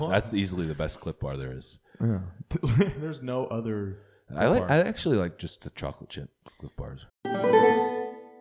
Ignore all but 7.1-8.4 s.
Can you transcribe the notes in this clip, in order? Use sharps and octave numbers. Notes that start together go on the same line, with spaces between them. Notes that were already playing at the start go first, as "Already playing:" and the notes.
G4
G3
B4
A4
B3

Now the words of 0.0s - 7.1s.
That's easily the best Clif Bar there is. Yeah. There's no other. I like. Clif I actually like just the chocolate chip Clif Bars.